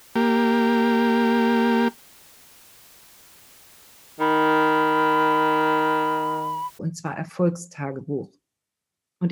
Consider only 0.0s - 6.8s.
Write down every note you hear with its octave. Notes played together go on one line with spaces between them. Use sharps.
A#3 G4
D#3 B5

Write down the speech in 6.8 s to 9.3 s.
und zwar Erfolgstagebuch. Und